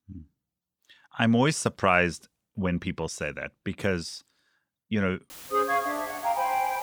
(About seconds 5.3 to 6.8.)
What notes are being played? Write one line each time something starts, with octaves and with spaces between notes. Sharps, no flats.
C#4 G#4 C5 D#6
F5 C#6 G#6
D4 E5
F#5
F5 G5 A#5
C5 G5 G#5 B5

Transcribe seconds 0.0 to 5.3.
Hmm. i'm always surprised when people say that because you know